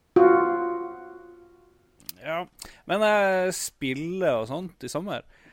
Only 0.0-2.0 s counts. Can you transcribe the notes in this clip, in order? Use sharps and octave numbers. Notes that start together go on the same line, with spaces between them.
F4 F#4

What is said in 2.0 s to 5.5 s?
Ja. Men jeg spiller og sånt i sommer.